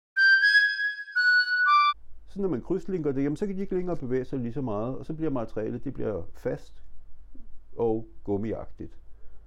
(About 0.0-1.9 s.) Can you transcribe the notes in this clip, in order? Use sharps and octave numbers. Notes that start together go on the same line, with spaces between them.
G6
G#6
F#6
D6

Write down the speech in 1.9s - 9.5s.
så når man krydslinker det, jamen, så kan de ikke længere bevæge sig lige så meget, og så bliver materialet det bliver fast og gummiagtigt.